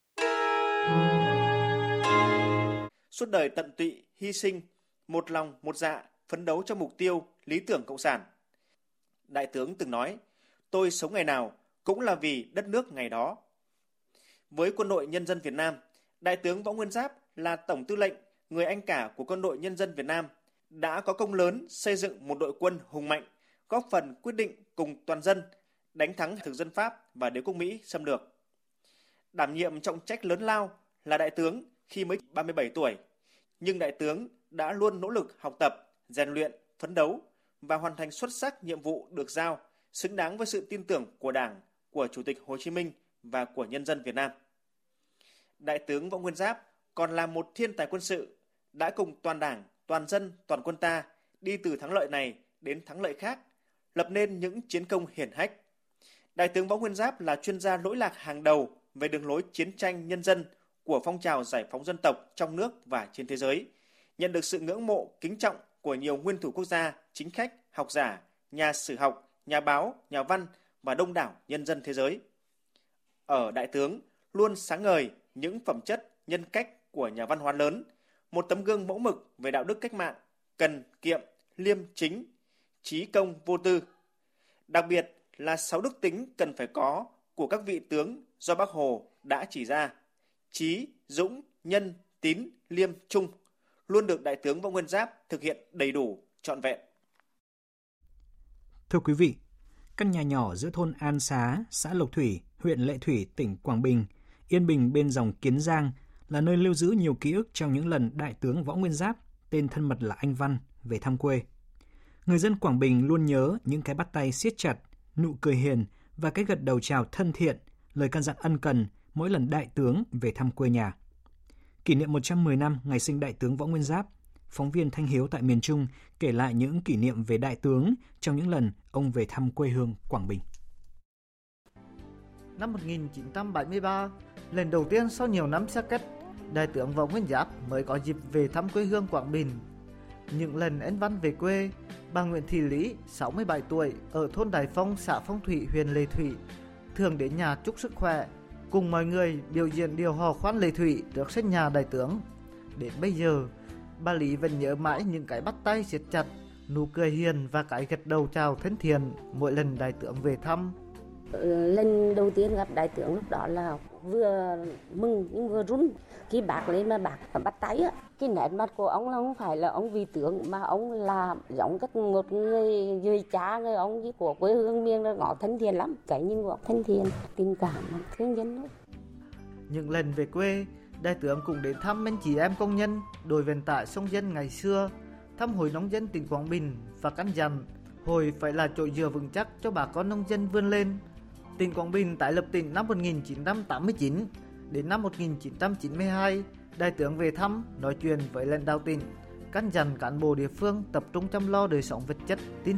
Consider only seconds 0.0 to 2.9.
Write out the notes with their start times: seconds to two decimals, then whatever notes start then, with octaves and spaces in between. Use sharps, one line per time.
0.18 E4 G#4 A#4
0.85 E3 F3
1.22 A#2 D4
2.04 A2 D#4 F4 C5